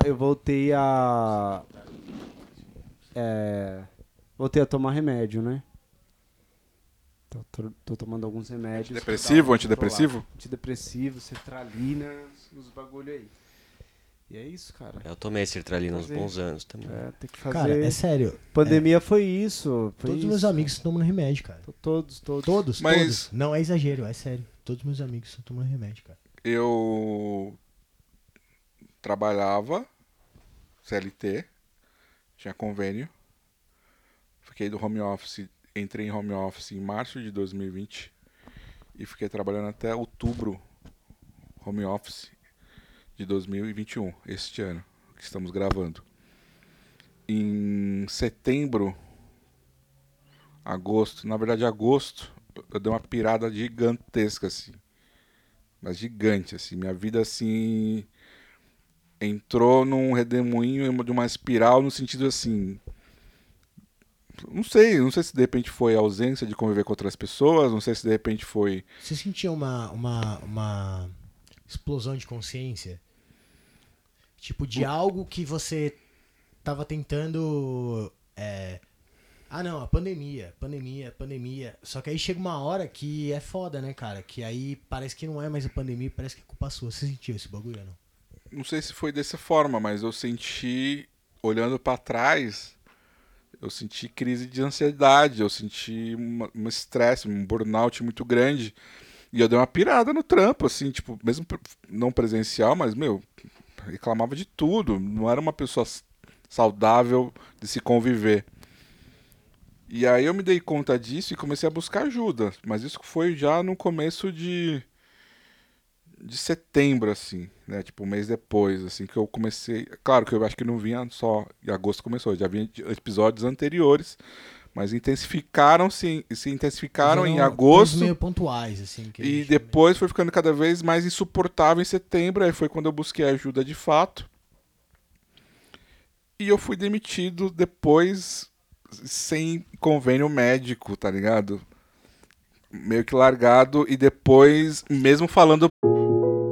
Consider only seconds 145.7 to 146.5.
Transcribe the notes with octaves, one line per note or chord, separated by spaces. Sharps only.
A#2 G#4
A#2
B4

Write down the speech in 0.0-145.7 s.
Eu voltei a. É, voltei a tomar remédio, né? Tô, tô- tô tomando alguns remédios. Antidepressivo, uma antidepressivo? Antidepressivo, sertralina, os bagulho aí. E é isso, cara. Eu tomei sertralina uns bons anos também. É, tem que fazer. Cara, é sério. Pandemia foi isso. Foi Todos isso. meus amigos estão tomando remédio, cara. Todos, todos. Todos, Mas- todos. Não é exagero, é sério. Todos os meus amigos estão tomando remédio, cara. Eu trabalhava CLT, tinha convênio. Fiquei do home office, entrei em home office em março de 2020 e fiquei trabalhando até outubro home office de 2021, este ano que estamos gravando. Em setembro, agosto, na verdade agosto, eu dei uma pirada gigantesca assim mas gigante, assim. Minha vida, assim, entrou num redemoinho de uma espiral no sentido, assim... Não sei, não sei se de repente foi a ausência de conviver com outras pessoas, não sei se de repente foi... Você sentia uma, uma, uma explosão de consciência? Tipo, de algo que você tava tentando é, Ah, não, a pandemia, pandemia, pandemia. Só que aí chega uma hora que é foda, né, cara? Que aí parece que não é mais a pandemia, parece que é culpa sua. Você sentiu esse bagulho, ou não? Não sei se foi dessa forma, mas eu senti, olhando pra trás, eu senti crise de ansiedade, eu senti um estresse, um burnout muito grande. E eu dei uma pirada no trampo, assim, tipo, mesmo não presencial, mas, meu, reclamava de tudo. Não era uma pessoa saudável de se conviver. E aí eu me dei conta disso e comecei a buscar ajuda. Mas isso foi já no começo de de setembro, assim, né? Tipo, um mês depois, assim, que eu comecei. Claro que eu acho que não vinha só em agosto começou, já vinha episódios anteriores, mas intensificaram se, se intensificaram em agosto. meio pontuais, assim. E depois foi ficando cada vez mais insuportável em setembro, aí foi quando eu busquei ajuda de fato. E eu fui demitido depois sem convênio médico, tá ligado? Meio que largado e depois, mesmo falando